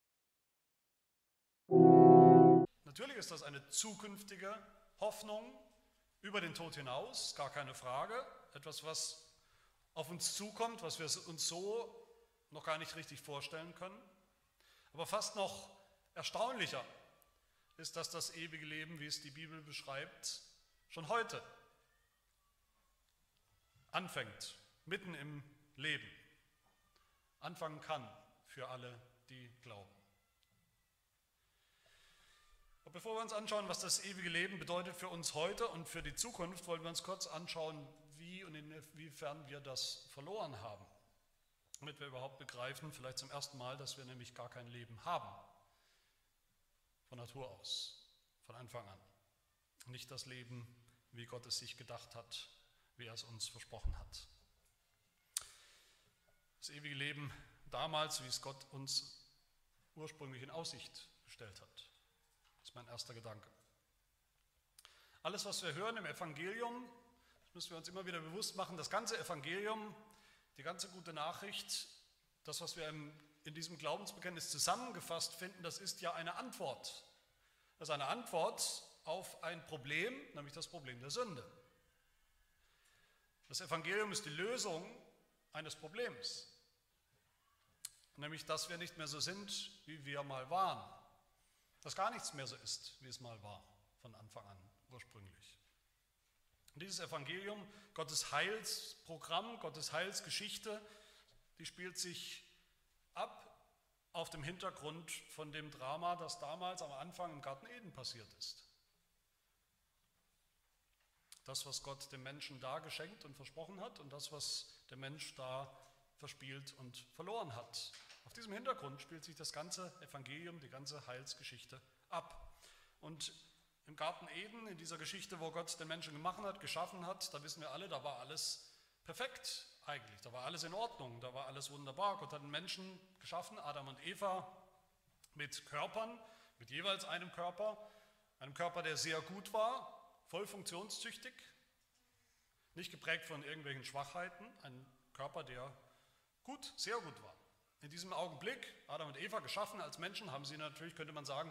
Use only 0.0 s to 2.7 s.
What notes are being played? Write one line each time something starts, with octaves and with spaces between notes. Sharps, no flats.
C3 E3 F3 E4 F#4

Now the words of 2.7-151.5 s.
Natürlich ist das eine zukünftige Hoffnung über den Tod hinaus, gar keine Frage. Etwas, was auf uns zukommt, was wir uns so noch gar nicht richtig vorstellen können. Aber fast noch erstaunlicher ist, dass das ewige Leben, wie es die Bibel beschreibt, schon heute anfängt, mitten im Leben, anfangen kann für alle, die glauben. Und bevor wir uns anschauen, was das ewige Leben bedeutet für uns heute und für die Zukunft, wollen wir uns kurz anschauen, wie und inwiefern wir das verloren haben. Damit wir überhaupt begreifen, vielleicht zum ersten Mal, dass wir nämlich gar kein Leben haben. Von Natur aus, von Anfang an. Nicht das Leben, wie Gott es sich gedacht hat, wie er es uns versprochen hat. Das ewige Leben damals, wie es Gott uns ursprünglich in Aussicht gestellt hat. Das ist mein erster Gedanke. Alles, was wir hören im Evangelium, das müssen wir uns immer wieder bewusst machen, das ganze Evangelium, die ganze gute Nachricht, das, was wir in diesem Glaubensbekenntnis zusammengefasst finden, das ist ja eine Antwort. Das ist eine Antwort auf ein Problem, nämlich das Problem der Sünde. Das Evangelium ist die Lösung eines Problems, nämlich dass wir nicht mehr so sind, wie wir mal waren dass gar nichts mehr so ist, wie es mal war, von Anfang an, ursprünglich. Und dieses Evangelium, Gottes Heilsprogramm, Gottes Heilsgeschichte, die spielt sich ab auf dem Hintergrund von dem Drama, das damals am Anfang im Garten Eden passiert ist. Das, was Gott dem Menschen da geschenkt und versprochen hat und das, was der Mensch da verspielt und verloren hat. Auf diesem Hintergrund spielt sich das ganze Evangelium, die ganze Heilsgeschichte ab. Und im Garten Eden, in dieser Geschichte, wo Gott den Menschen gemacht hat, geschaffen hat, da wissen wir alle, da war alles perfekt eigentlich. Da war alles in Ordnung, da war alles wunderbar. Gott hat den Menschen geschaffen, Adam und Eva, mit Körpern, mit jeweils einem Körper. Einem Körper, der sehr gut war, voll funktionstüchtig, nicht geprägt von irgendwelchen Schwachheiten. Ein Körper, der gut, sehr gut war. In diesem Augenblick, Adam und Eva geschaffen als Menschen, haben sie natürlich, könnte man sagen,